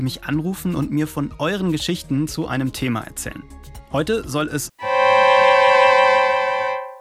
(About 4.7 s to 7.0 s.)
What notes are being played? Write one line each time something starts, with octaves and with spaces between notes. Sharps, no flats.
C5 C#5 G5 A5 B5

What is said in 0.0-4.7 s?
ihr mich anrufen und mir von euren Geschichten zu einem Thema erzählen. Heute soll es